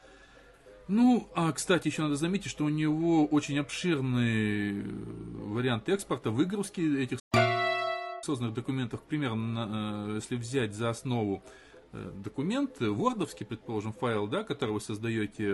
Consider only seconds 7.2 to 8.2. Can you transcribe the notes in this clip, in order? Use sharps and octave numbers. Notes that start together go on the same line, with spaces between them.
A#2 F#4 E5 F5 D6 D7